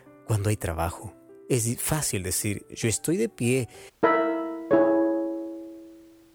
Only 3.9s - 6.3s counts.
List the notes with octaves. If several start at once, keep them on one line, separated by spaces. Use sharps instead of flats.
E4 A#4 E5 B5
E4 G#4 C#5